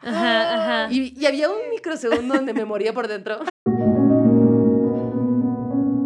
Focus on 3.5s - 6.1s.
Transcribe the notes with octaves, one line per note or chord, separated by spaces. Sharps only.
A#2 F#4
D#4
A#2
C#4
A#2 D#4
A#2 A#3
A#2
A#2
B2 B3
B2
B3
B2
B2 B3
B2
C#4
B2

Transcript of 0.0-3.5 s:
Ajá, ajá. Y, y había un microsegundo donde me moría por dentro.